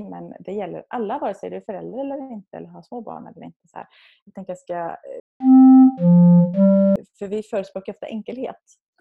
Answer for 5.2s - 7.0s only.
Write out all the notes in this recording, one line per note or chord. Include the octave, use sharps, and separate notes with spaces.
C4
F3
G3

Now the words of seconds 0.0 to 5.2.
Men det gäller alla, vare sig du är förälder eller inte eller har små barn eller inte. Så här. Jag tänkte jag ska,